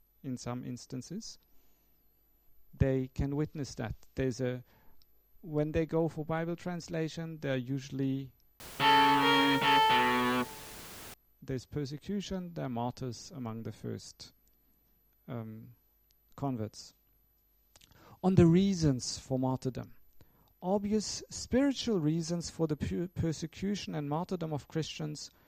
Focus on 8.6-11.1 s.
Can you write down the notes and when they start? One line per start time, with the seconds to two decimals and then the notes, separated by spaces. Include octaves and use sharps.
8.80 C#3 A4
9.22 A#4
9.62 C#3 A4
9.90 B2